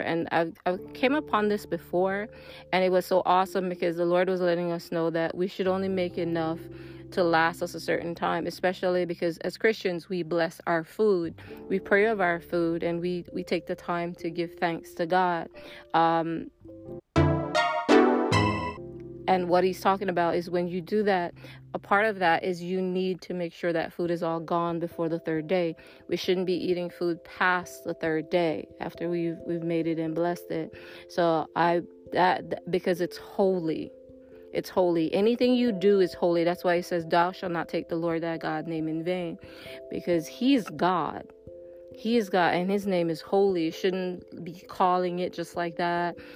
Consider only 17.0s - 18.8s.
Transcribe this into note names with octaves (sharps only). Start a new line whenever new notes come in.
F2 D3 E4
D#5 F5 A#5 C#6
B3 D4 E4 F#4 G4 A4
E2 G#2 B5 C6 E7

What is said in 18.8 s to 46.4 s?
and what he's talking about is when you do that, a part of that is you need to make sure that food is all gone before the third day. We shouldn't be eating food past the third day after we've we've made it and blessed it. So I that because it's holy. It's holy. Anything you do is holy. That's why he says, Thou shalt not take the Lord thy God name in vain. Because he's God. He is God and his name is holy. You shouldn't be calling it just like that